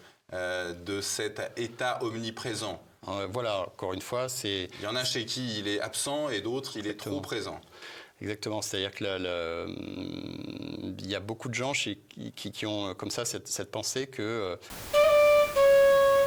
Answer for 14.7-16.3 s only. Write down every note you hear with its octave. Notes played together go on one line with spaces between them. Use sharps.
D5
D#5
D5
C#5